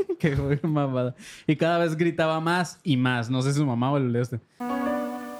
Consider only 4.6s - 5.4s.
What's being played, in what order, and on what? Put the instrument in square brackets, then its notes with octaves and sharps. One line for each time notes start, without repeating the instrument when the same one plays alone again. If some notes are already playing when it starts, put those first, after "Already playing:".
Already playing: [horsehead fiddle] B3
[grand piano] C#4 C#5
C#5
D4 D5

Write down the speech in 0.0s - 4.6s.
Qué güey, mamada. Y cada vez gritaba más y más. No sé si su mamá o el este.